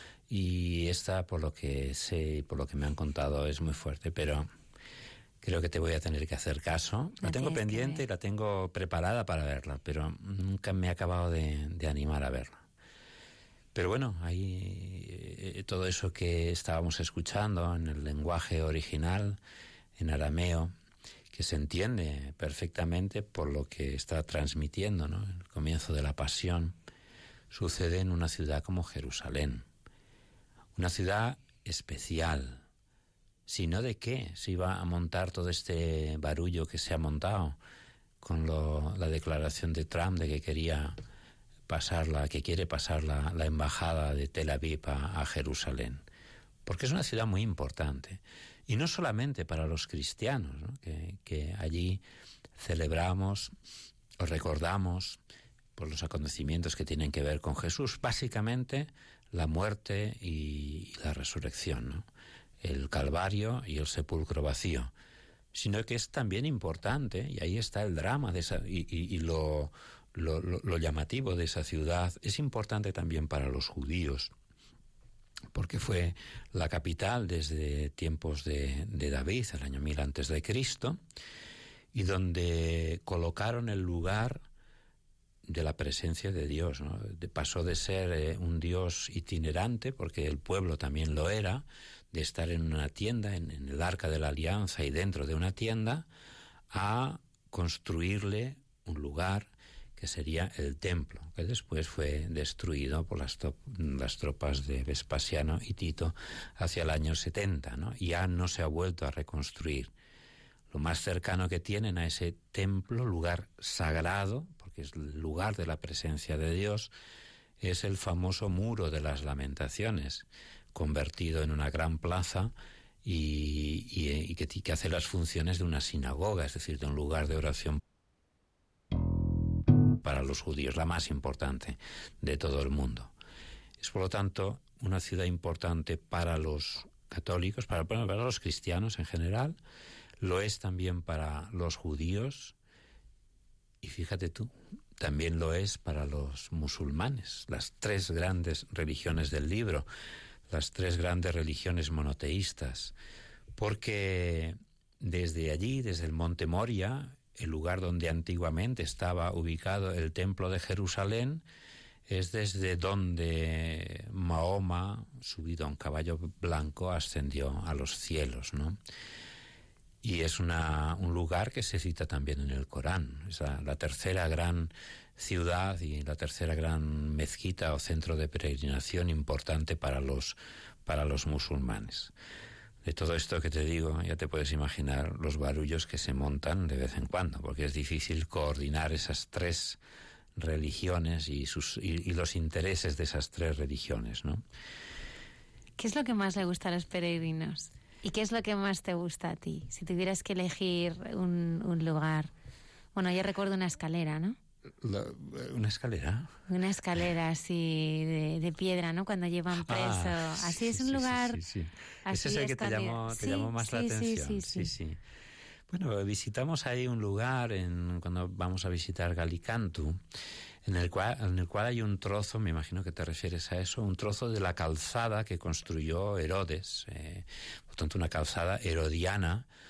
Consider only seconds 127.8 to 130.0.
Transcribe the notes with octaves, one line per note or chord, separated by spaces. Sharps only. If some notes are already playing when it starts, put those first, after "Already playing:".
E1
G1 A2 D3 B3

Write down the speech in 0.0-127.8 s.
y esta, por lo que sé y por lo que me han contado, es muy fuerte, pero creo que te voy a tener que hacer caso. La, tengo pendiente y la tengo preparada para verla, pero nunca me he acabado de, animar a verla. Pero bueno, ahí eh, todo eso que estábamos escuchando en el lenguaje original, en arameo, que se entiende perfectamente por lo que está transmitiendo, ¿no? El comienzo de la pasión sucede en una ciudad como Jerusalén una ciudad especial. Si no, ¿de qué se iba a montar todo este barullo que se ha montado con la declaración de Trump de que quería pasar que quiere pasar la, embajada de Tel Aviv a, Jerusalén? Porque es una ciudad muy importante. Y no solamente para los cristianos, que, que allí celebramos o recordamos por los acontecimientos que tienen que ver con Jesús, básicamente la muerte y, la resurrección, el Calvario y el sepulcro vacío, sino que es también importante, y ahí está el drama de esa, y, lo, llamativo de esa ciudad, es importante también para los judíos, porque fue la capital desde tiempos de, de David, el año mil antes de Cristo, y donde colocaron el lugar de la presencia de Dios. ¿no? pasó de ser eh, un Dios itinerante, porque el pueblo también lo era, de estar en una tienda, en, el arca de la alianza y dentro de una tienda, a construirle un lugar que sería el templo, que después fue destruido por las, las tropas de Vespasiano y Tito hacia el año 70, ¿no? ya no se ha vuelto a reconstruir. Lo más cercano que tienen a ese templo, lugar sagrado, porque es el lugar de la presencia de Dios, es el famoso muro de las lamentaciones, convertido en una gran plaza y, que, hace las funciones de una sinagoga, es decir, de un lugar de oración